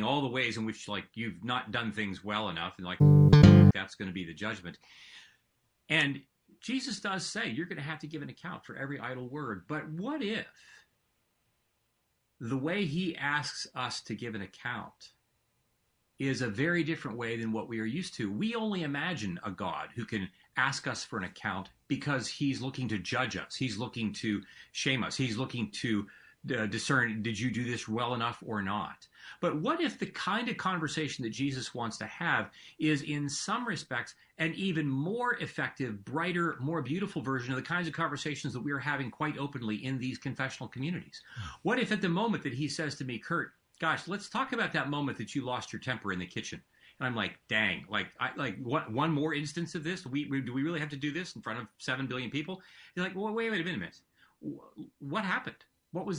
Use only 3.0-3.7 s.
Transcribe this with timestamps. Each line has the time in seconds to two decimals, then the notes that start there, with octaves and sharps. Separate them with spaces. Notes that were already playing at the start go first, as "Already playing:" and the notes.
Already playing: G2 D3
3.33 D3
3.43 G2 D3 F3